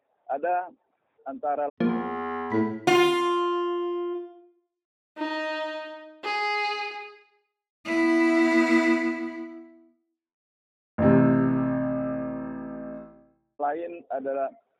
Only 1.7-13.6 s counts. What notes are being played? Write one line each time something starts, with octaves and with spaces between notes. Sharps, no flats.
E2 F3 A#3
A2 B5
F4
D#4
G#4
B3 E4
A1 C3